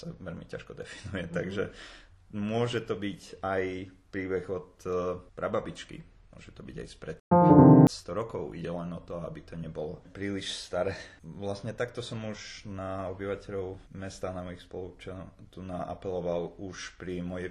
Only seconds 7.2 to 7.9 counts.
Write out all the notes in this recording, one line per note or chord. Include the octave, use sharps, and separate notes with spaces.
F3
D#3
D3
C3 D#3